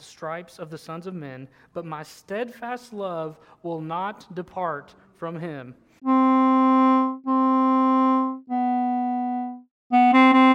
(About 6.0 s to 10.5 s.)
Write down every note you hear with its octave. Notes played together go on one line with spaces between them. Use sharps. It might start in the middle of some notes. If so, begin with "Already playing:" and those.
C4
C4
B3
B3
C4
C4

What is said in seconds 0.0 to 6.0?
the stripes of the sons of men. But my steadfast love will not depart from him,